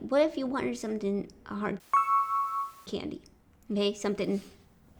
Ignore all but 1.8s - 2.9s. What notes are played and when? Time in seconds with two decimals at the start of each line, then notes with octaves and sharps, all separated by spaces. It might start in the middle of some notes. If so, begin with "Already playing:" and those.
1.93 C#6 E6